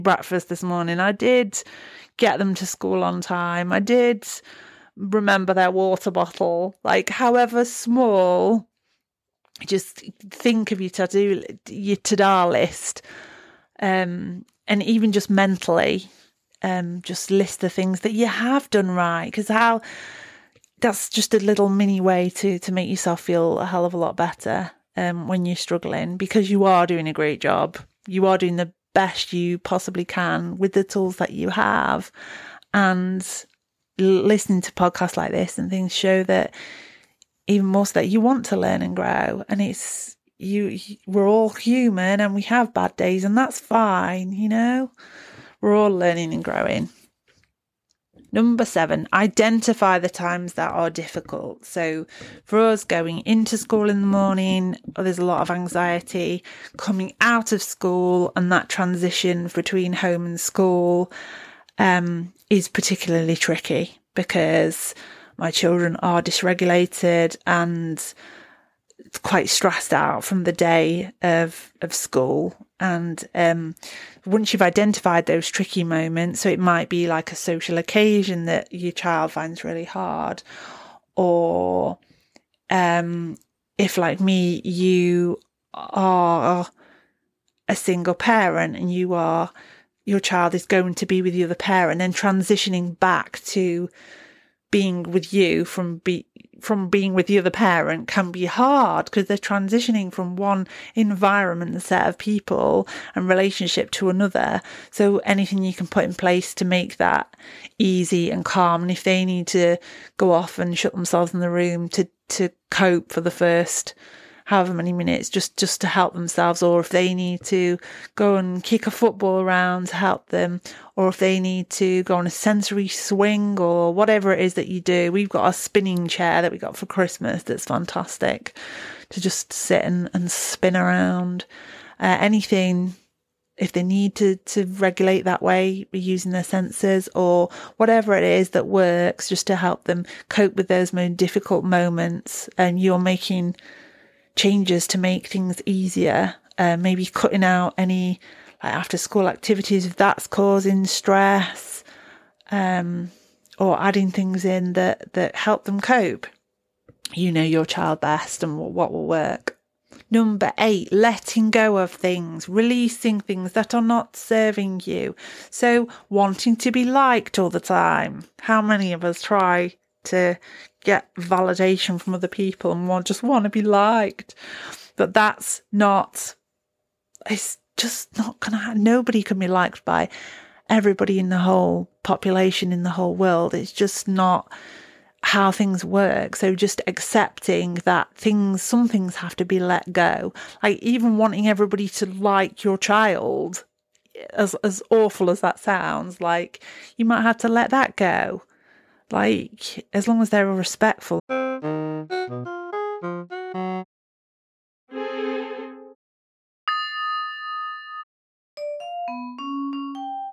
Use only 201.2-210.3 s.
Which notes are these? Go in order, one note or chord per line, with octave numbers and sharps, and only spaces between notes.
C4
D#3
F#4
B2
F4
G#4
F3
F#4
F#3
C4 G#4 A4
D#6 A6
D5
F5
B3
C#4
C#4
G5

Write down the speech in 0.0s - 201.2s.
breakfast this morning. I did get them to school on time. I did remember their water bottle, like however small. Just think of your to do your to do list, um, and even just mentally, um, just list the things that you have done right. Because how that's just a little mini way to to make yourself feel a hell of a lot better um, when you're struggling because you are doing a great job. You are doing the best you possibly can with the tools that you have, and listening to podcasts like this and things show that even more so that you want to learn and grow, and it's you. We're all human and we have bad days, and that's fine. You know, we're all learning and growing. Number seven, identify the times that are difficult. So, for us going into school in the morning, there's a lot of anxiety. Coming out of school and that transition between home and school um, is particularly tricky because my children are dysregulated and quite stressed out from the day of of school and um, once you've identified those tricky moments, so it might be like a social occasion that your child finds really hard, or um, if, like me, you are a single parent and you are your child is going to be with the other parent, then transitioning back to being with you from be from being with the other parent can be hard because they're transitioning from one environment and set of people and relationship to another. So anything you can put in place to make that easy and calm. And if they need to go off and shut themselves in the room to, to cope for the first however many minutes just just to help themselves or if they need to go and kick a football around to help them or if they need to go on a sensory swing or whatever it is that you do. We've got a spinning chair that we got for christmas that's fantastic to just sit and, and spin around. Uh, anything if they need to to regulate that way using their senses or whatever it is that works just to help them cope with those more difficult moments and you're making changes to make things easier. Uh, maybe cutting out any like after school activities if that's causing stress, um, or adding things in that that help them cope. You know your child best and what will work. Number eight, letting go of things, releasing things that are not serving you. So, wanting to be liked all the time. How many of us try to get validation from other people and want just want to be liked. But that's not it's just not gonna happen. Nobody can be liked by everybody in the whole population in the whole world. It's just not how things work. So just accepting that things, some things have to be let go. Like even wanting everybody to like your child, as as awful as that sounds, like you might have to let that go. Like, as long as they're respectful